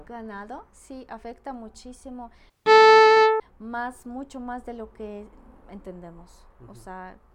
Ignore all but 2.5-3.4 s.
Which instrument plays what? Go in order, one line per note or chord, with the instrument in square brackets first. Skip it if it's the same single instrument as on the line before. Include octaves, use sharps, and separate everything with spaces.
[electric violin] A4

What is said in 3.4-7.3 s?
más, mucho más de lo que entendemos. O sea,